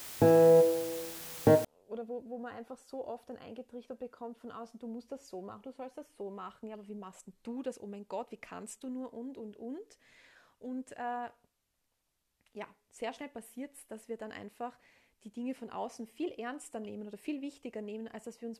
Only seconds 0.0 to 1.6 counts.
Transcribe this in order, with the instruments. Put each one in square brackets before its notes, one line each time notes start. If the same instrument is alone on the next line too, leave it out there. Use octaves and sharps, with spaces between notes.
[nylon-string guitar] E3
D#3